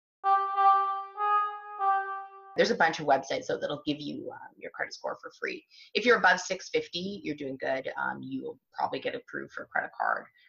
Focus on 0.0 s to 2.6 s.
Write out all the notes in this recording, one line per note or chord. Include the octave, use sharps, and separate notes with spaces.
G4
G4
G#4
G4